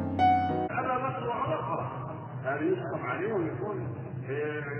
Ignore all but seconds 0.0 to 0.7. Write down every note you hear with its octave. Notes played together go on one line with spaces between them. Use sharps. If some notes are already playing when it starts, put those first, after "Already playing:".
Already playing: F#2 D#3 A3 C4
F#5
D#3 F#3 B3 D#4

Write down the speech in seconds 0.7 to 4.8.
أبا بكر وعمر خلاص. هذا يحكم عليه ويكون